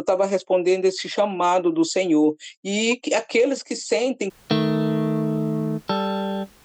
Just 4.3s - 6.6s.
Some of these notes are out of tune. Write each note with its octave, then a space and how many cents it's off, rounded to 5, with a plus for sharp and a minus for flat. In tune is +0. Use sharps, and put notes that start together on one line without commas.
D#3 +10 A3 +0
G3 +0 A4 +0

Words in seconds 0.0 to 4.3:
estava respondendo esse chamado do Senhor. E aqueles que sentem